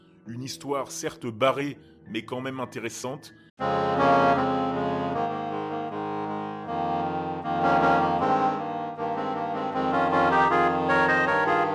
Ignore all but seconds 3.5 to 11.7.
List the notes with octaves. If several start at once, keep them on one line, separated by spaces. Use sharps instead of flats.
F2 C#3 G#3 C4
A#3 C#4
F2 C#3 G#3 C4
G#3
G#2 D#3 A#3
A#3
G#3
A#3
G#2 D#3 G#3
G#3
F2 D#3 A#3
F2 D#3 A#3
A#3 C#4
A#3 C#4
A#3
G2 D#3 G#3 C4
G#3
A#3
G2 D#3 A#3
G#3 C4
A#3
G#3 C4
F2 D#3 G#3 C4
C#4 F4
C#4 F4
D#4 G4
F2 D#3 F4 G#4
A#4 C#5
C5 D#5
G2 D#3 A#4 C#5
F4 G#4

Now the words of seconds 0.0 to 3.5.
une histoire certes barrée, mais quand même intéressante.